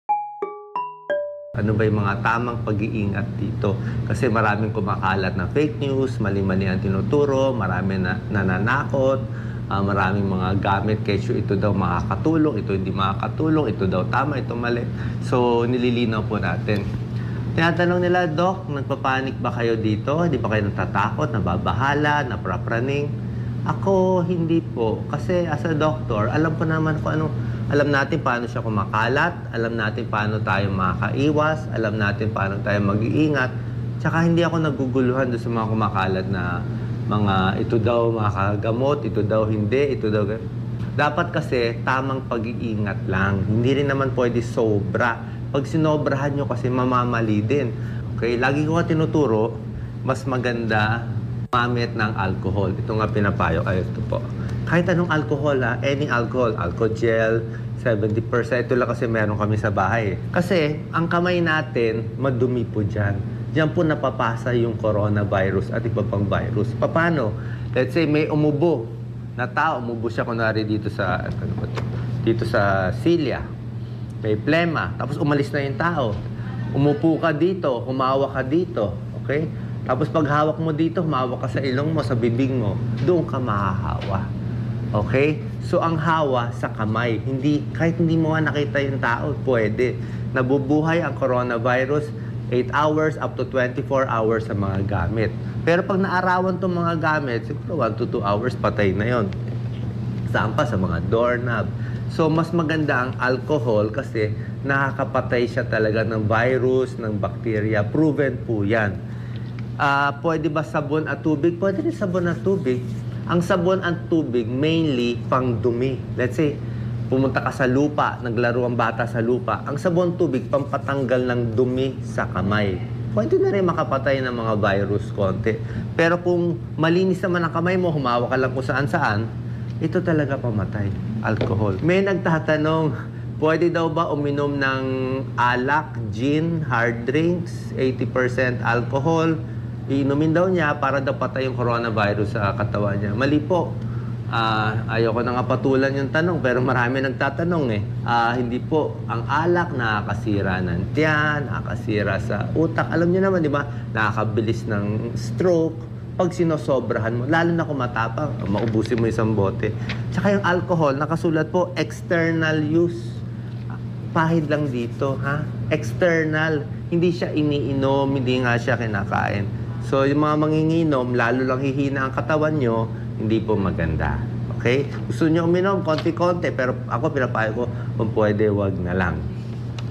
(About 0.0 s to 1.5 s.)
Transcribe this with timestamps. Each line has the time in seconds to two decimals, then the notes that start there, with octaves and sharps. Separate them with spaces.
0.09 G#5
0.42 G#4
0.76 B5
1.10 D5